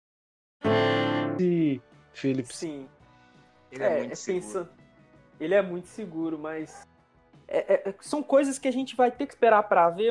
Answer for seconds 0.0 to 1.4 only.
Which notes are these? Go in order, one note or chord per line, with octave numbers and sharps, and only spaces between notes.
A2 D3 F3 A3 C4 D4